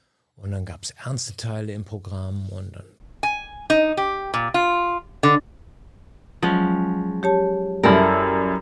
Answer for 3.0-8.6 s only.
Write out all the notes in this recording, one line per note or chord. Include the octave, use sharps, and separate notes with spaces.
G#5
D#4
G4
A#2
F4
D3
F3 F#3 G#3 C#4
G4 C#5 A5
F#2 G3 E4 A4 A#4